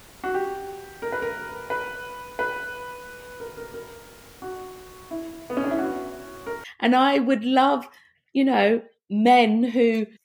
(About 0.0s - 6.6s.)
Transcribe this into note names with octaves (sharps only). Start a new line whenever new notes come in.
F#4
G4
A#4
B4
A#4
B4
B4
A#4
A#4
A#4
F#4
E4
B3
C#4
D4
E4
F#4
A#4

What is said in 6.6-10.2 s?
and I would love, you know, men who